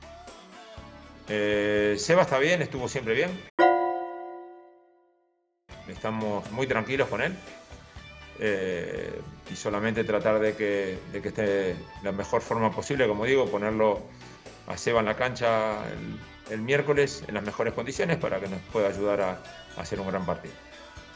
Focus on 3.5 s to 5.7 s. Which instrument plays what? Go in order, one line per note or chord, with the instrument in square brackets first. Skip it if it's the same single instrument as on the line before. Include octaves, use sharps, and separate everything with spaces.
[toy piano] F4 C5 D5 F5 F#5 B5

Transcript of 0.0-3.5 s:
Eh, Seba está bien, estuvo siempre bien,